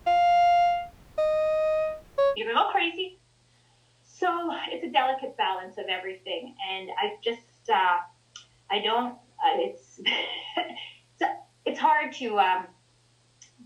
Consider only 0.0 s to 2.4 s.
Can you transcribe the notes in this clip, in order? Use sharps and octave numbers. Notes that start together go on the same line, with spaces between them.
F5
D#5
C#5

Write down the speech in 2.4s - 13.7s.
You're going to go crazy. So it's a delicate balance of everything, and I just uh, I don't. Uh, it's it's hard to um,